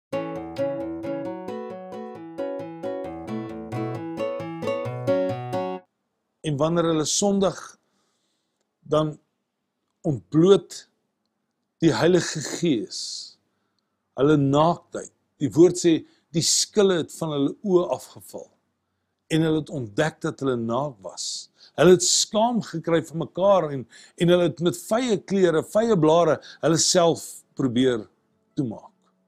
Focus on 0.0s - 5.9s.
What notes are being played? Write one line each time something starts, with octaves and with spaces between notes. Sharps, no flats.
E3 C#4 A4 C#5
E2
C#3 E3 C#4
E2
C#3 E3 C#4
F#3
A3 F#4 B4
F#3
A3 F#4 B4
E3
C#4 F#4 B4
E3
C#4 F#4 B4
E2
B2 A3 E4
E2
B2 A3 E4
E3
B3 A4 C#5
E3
B3 A4 C#5
B2
F#3 C#4 F#4
B2
F#3 C#4 F#4